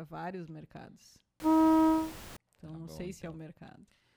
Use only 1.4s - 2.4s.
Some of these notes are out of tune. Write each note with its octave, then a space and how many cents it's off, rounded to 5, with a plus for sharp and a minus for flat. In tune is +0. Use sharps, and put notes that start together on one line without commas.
D#4 +40